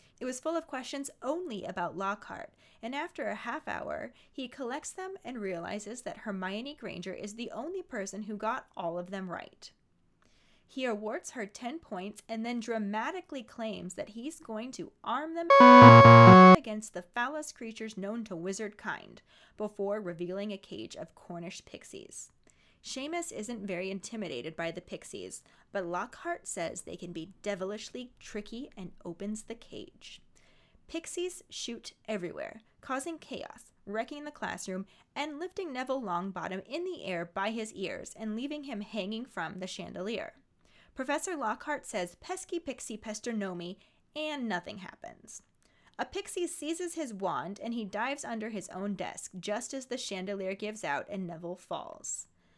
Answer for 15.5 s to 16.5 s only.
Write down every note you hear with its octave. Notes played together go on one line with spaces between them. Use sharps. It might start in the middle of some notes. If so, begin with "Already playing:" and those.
Already playing: C#5
B3
A#2
A#2
F#3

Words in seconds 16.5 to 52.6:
against the foulest creatures known to wizard kind before revealing a cage of Cornish pixies. Seamus isn't very intimidated by the pixies, but Lockhart says they can be devilishly tricky and opens the cage. Pixies shoot everywhere, causing chaos, wrecking the classroom, and lifting Neville Longbottom in the air by his ears and leaving him hanging from the chandelier. Professor Lockhart says pesky pixie pesternomi, and nothing happens. A pixie seizes his wand and he dives under his own desk just as the chandelier gives out and Neville falls.